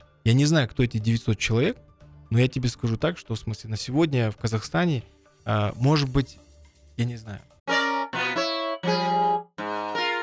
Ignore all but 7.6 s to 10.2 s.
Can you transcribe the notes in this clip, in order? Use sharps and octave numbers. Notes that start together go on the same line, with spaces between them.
C#4 A#4 D5
B2 B3 F4
E4 C#5
F3 G3 G#4
G#2
F4 A#4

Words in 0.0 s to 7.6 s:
Я не знаю, кто эти 900 человек, но я тебе скажу так, что, в смысле, на сегодня в Казахстане, а, может быть, я не знаю,